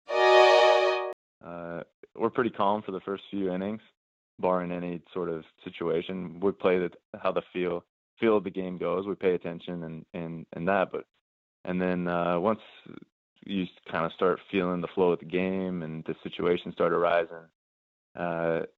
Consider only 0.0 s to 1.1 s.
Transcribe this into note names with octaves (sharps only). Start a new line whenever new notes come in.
F#4 A#4 D5 D#5 G#5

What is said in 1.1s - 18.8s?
uh, we're pretty calm for the first few innings, barring any sort of situation. We play the, how the feel feel of the game goes. We pay attention and and and that. But and then uh, once you kind of start feeling the flow of the game and the situation start arising, uh,